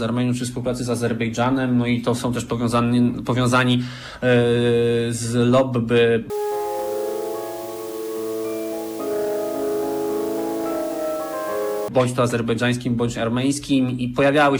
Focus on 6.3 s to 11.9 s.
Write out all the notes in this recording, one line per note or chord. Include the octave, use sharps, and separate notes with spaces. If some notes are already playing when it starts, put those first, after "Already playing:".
Already playing: G#4
F3
A2 G#4
A3
A2 C#5
A2
A2
A2
A3 D5
E3
C#3 D#5
E3
C#3
C#3
A3
E3
D#3 E5
D#3
D#3 C#5
C5
G#3 C#5
C#5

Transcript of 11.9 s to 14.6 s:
bądź to azerbejdżańskim, bądź armeńskim i pojawiały